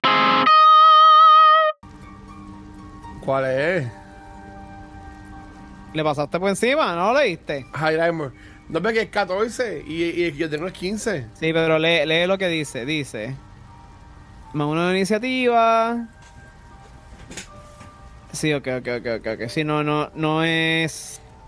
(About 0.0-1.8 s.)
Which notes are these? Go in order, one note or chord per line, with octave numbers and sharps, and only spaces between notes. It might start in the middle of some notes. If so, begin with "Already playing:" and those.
C4 G#4
D#5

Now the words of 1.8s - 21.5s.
¿Cuál es? ¿Le pasaste por encima? ¿No lo leíste? High armor. No ve que es 14 y, y yo tengo es 15. Sí, pero lee, lee lo que dice. Dice: Más una iniciativa. Sí, ok, ok, ok, ok. ok. Sí, no, no, no es.